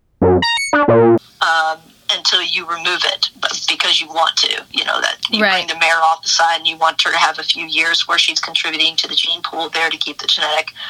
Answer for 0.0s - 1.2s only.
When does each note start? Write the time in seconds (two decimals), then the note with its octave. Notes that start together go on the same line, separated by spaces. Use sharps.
0.22 F#2
0.42 A#5
0.57 C#7
0.73 D4
0.88 A#2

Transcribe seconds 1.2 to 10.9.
um, until you remove it because you want to. You know that you right. bring the mare off the side and you want her to have a few years where she's contributing to the gene pool there to keep the genetic